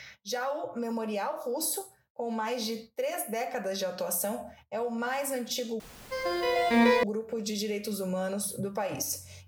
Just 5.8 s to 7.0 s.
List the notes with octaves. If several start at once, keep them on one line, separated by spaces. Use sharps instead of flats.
C5
F4
B4
F5
A#3
B4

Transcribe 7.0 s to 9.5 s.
grupo de direitos humanos do país.